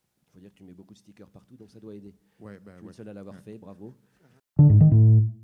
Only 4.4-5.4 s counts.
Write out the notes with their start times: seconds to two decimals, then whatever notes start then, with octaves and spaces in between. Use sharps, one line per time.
4.59 D3
4.70 G#2
4.81 D#3
4.91 A2